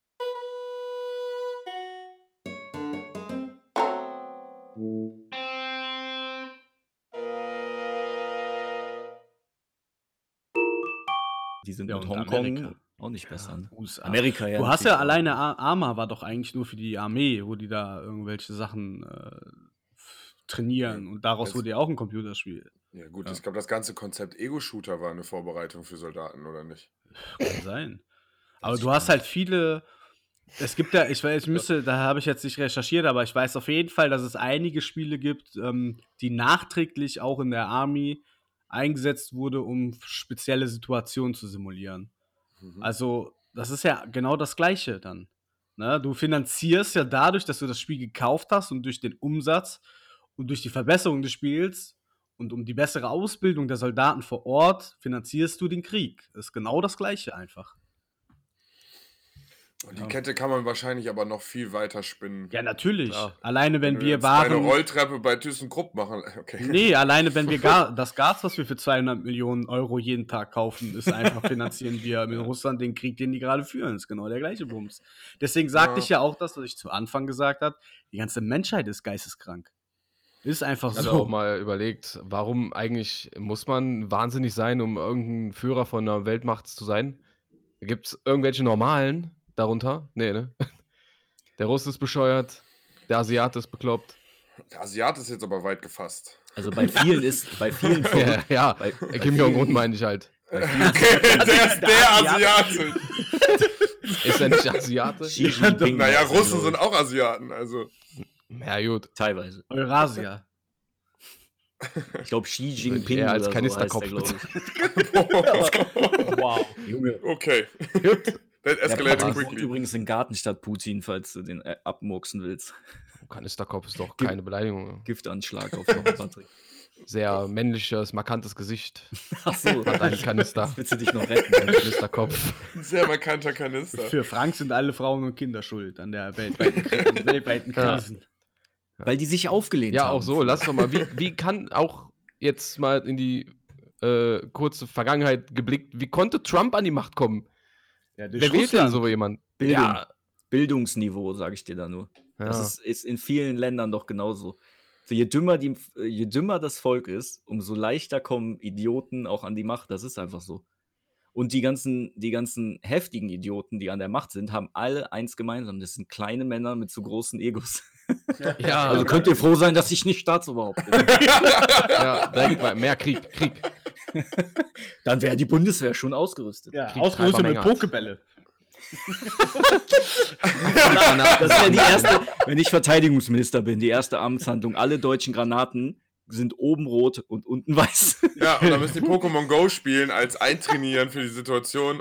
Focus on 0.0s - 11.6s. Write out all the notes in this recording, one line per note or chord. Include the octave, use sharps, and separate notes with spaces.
B4
B4
F#4
C#5
D3
C#5
G#3
C4
F#3 A3 B3 C4 F#4 A#5
A2
C4
A#2 A#3 A#4 B4 D#5 F5
E4 F4 G#4 A#4 A#5 E7
D6 E7
G5 C#6 D6 D7 G7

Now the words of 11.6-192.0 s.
Die sind Ja, mit Hongkong auch nicht besser. Ne? USA. Amerika ja. Du hast ja alleine Ar- Arma war doch eigentlich nur für die Armee, wo die da irgendwelche Sachen äh, trainieren und daraus Das- wurde ja auch ein Computerspiel. Ja, gut, Ja. ich glaube, das ganze Konzept Ego-Shooter war eine Vorbereitung für Soldaten, oder nicht? Kann sein. Aber du hast halt viele. Es gibt ja, ich weiß, ich müsste, da habe ich jetzt nicht recherchiert, aber ich weiß auf jeden Fall, dass es einige Spiele gibt, ähm, die nachträglich auch in der Army eingesetzt wurde, um spezielle Situationen zu simulieren. Mhm. Also, das ist ja genau das Gleiche dann. Ne? Du finanzierst ja dadurch, dass du das Spiel gekauft hast und durch den Umsatz und durch die Verbesserung des Spiels und um die bessere Ausbildung der Soldaten vor Ort finanzierst du den Krieg. Das ist genau das Gleiche einfach. Und die Kette kann man wahrscheinlich aber noch viel weiter spinnen. Ja, natürlich. Klar. Alleine wenn Wenn wir jetzt eine Waren. Rolltreppe bei ThyssenKrupp machen. Okay. Nee, alleine wenn wir Ga das Gas, was wir für 200 Millionen Euro jeden Tag kaufen, ist einfach finanzieren wir mit Russland den Krieg, den die gerade führen. ist genau der gleiche Bums. Deswegen sagte Ja. ich ja auch das, was ich zu Anfang gesagt habe. Die ganze Menschheit ist geisteskrank. Ist einfach Ich hatte so. auch mal überlegt, warum eigentlich muss man wahnsinnig sein, um irgendein Führer von einer Weltmacht zu sein? Gibt es irgendwelche normalen darunter? Nee, ne? Der Russe ist bescheuert, der Asiat ist bekloppt. Der Asiat ist jetzt aber weit gefasst. Also bei vielen ist, bei vielen Ja, ja. bei, Äh, Kim Jong-un meine ich halt. Okay, der ist der Asiate. Ist er nicht Asiate? Naja, Russen sind ich. auch Asiaten, also. Ja, gut. teilweise. Eurasia. Ich glaube Xi Jinping als oder Kanisterkopf, so heißt der, glaub wow. Junge. Okay. That Der escalated quickly. übrigens in Gartenstadt Putin, falls du den äh, abmurksen willst. Kanisterkopf ist doch keine Beleidigung. Giftanschlag auf Patrick. Sehr männliches, markantes Gesicht. Ach so, Hat einen Kanister. Jetzt willst du dich noch retten. Kanisterkopf. Ein sehr markanter Kanister. Für Frank sind alle Frauen und Kinder schuld an der weltweiten, weltweiten Ja. Krisen. Weil die sich aufgelehnt Ja, haben. auch so. Lass doch mal. Wie, wie kann auch jetzt mal in die äh, kurze Vergangenheit geblickt, wie konnte Trump an die Macht kommen? Ja, durch Wer wählt denn so jemand? Bildung. Ja, Bildungsniveau, sage ich dir da nur. ja. Das ist, ist in vielen Ländern doch genauso. So, je, dümmer die, je dümmer das Volk ist, umso leichter kommen Idioten auch an die Macht. Das ist einfach so. Und die ganzen, die ganzen heftigen Idioten, die an der Macht sind, haben alle eins gemeinsam. Das sind kleine Männer mit zu großen Egos. ja, Also könnt ihr froh sein, dass ich nicht Staatsoberhaupt bin. ja, direkt mal mehr Krieg, Krieg. Dann wäre die Bundeswehr schon ausgerüstet. Ja, Krieg ausgerüstet mit. Pokebälle. Das wäre die erste, wenn ich Verteidigungsminister bin, die erste Amtshandlung. Alle deutschen Granaten sind oben rot und unten weiß. Ja, und dann müssen die Pokémon Go spielen als Eintrainieren für die Situation.